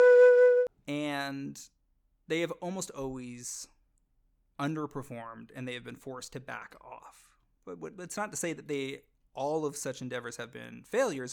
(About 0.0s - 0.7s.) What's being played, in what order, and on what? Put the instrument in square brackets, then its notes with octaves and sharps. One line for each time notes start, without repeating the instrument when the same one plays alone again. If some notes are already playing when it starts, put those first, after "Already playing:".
Already playing: [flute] B4